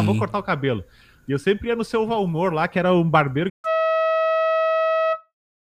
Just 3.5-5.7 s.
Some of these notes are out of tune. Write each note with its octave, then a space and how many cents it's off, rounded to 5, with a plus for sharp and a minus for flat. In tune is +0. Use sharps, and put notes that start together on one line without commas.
E5 -40